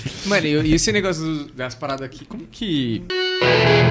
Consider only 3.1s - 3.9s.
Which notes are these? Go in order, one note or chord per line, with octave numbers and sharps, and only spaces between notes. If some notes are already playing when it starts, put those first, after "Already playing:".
Already playing: F#4
E2 B2 A3 B4
A4
G#4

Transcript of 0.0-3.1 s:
Mano, e, e esse negócio do- das paradas aqui, como que.